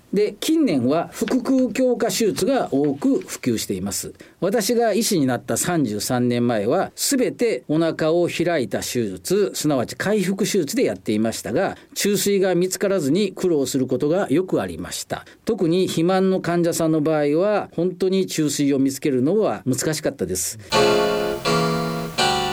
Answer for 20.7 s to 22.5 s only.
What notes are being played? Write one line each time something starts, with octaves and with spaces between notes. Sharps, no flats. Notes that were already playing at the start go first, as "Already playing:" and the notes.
C#2 C#3 F3 A3 D4
C#3 E3 A#3
D2 D3 G3 D4 G4